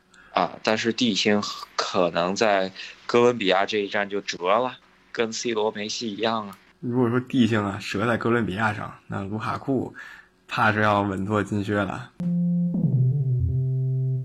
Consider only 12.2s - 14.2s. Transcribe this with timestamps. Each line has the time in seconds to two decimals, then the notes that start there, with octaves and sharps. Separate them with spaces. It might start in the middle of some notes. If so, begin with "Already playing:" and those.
Already playing: F3
12.74 E3
12.83 C3
12.93 B2
13.02 C3
13.12 D3
13.20 C3
13.30 B2
13.40 F2
13.49 C3